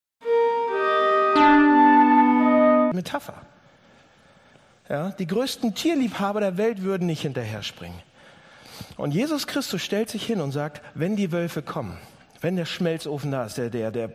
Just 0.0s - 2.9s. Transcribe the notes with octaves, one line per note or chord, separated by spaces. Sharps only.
A#4
G4 D#5
D4 A5
B3
D#5